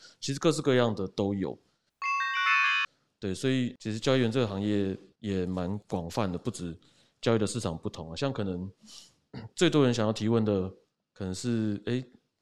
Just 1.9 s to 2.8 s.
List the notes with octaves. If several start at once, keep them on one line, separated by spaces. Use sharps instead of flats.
C#6 C7 E7
G6 A#6
F#6 D7 F#7
E6 A6 C7 C#7 D#7 E7
D6 G#6 C7 D#7 F#7 G7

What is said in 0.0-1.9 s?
其实各式各样的都有。